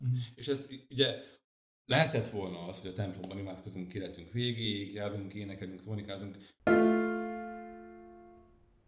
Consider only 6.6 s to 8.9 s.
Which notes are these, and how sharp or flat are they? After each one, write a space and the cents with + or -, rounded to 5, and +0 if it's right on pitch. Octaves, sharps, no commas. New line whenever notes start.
A3 +0 F4 +0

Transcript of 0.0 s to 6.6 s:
Mhm. És ezt ugye lehetett volna az, hogy a templomban imádkozunk, kiletünk végig, járunk, énekelünk, tonikázunk,